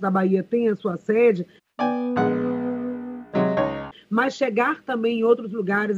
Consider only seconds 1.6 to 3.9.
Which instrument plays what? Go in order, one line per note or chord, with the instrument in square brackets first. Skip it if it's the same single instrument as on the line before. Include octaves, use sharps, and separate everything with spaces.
[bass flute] B3 [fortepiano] D5 G5 G#5
[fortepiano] A#1 G#3 F#5
[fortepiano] C3 F#3 G#3 [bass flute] D#5
[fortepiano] C#2 D#4 C#5